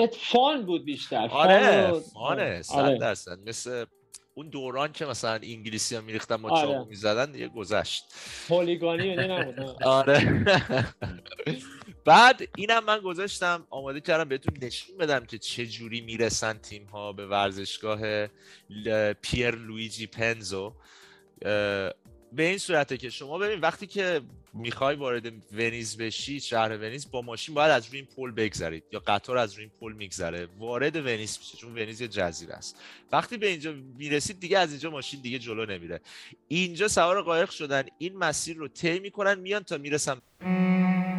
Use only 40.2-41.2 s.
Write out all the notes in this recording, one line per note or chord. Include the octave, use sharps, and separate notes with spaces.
F3 F#3